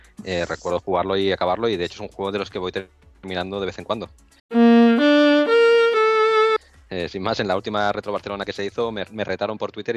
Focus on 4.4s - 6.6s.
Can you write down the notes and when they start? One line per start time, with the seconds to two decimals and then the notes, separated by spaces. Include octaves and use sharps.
4.53 A#3
5.00 D4
5.48 A#4
5.97 A4